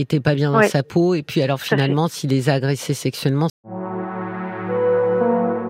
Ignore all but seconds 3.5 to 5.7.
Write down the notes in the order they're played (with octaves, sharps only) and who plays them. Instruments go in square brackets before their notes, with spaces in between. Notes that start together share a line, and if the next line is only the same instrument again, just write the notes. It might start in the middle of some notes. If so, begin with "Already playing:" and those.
[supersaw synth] A2 F#3
[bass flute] B4
[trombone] A#3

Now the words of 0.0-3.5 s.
était pas bien dans sa peau. Et puis alors finalement, s'il les a agressés sexuellement,